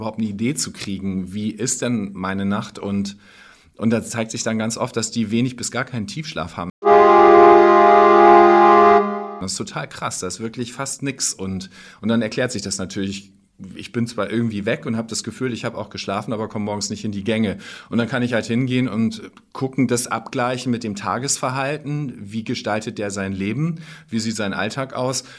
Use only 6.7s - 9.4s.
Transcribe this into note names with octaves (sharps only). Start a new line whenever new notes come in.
G#3 F4 G4 G#4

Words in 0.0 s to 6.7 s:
überhaupt eine Idee zu kriegen, wie ist denn meine Nacht und und da zeigt sich dann ganz oft, dass die wenig bis gar keinen Tiefschlaf haben.